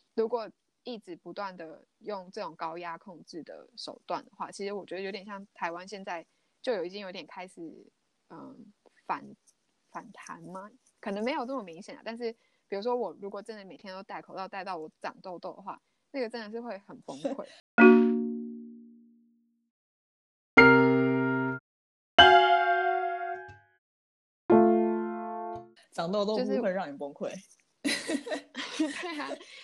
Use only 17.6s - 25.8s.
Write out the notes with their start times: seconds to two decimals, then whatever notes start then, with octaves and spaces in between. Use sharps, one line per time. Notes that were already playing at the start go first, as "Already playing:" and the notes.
17.78 A#3 D4 F#4
20.57 C3 A#4 F6 C7
22.19 F#4 F5 G#5 G6 F#7
24.50 A3 F4